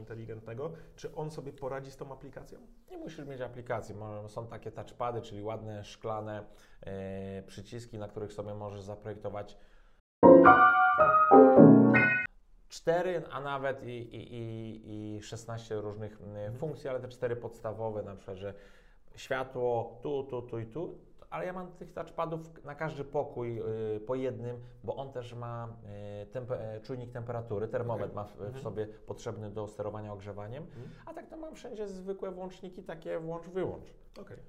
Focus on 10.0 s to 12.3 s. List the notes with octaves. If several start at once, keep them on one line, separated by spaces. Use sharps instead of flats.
F3 B3 C#4 E4 C5 A#5
F#5 C#6 D6 F6 F#6
D#5 D#6
C4 G4 A4 G5
B2 D#3 G#3 A3 C#4
F#6 A#6 C7 D#7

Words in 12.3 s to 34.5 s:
4, a nawet i, i, i, i 16 różnych mm, funkcji, ale te cztery podstawowe, na przykład, że światło tu, tu, tu i tu. Ale ja mam tych touchpadów na każdy pokój y, po jednym, bo on też ma y, tempe, e, czujnik temperatury, termometr Okej. ma w, w Mhm. sobie potrzebny do sterowania ogrzewaniem, a tak to mam wszędzie zwykłe włączniki, takie włącz-wyłącz. Okej.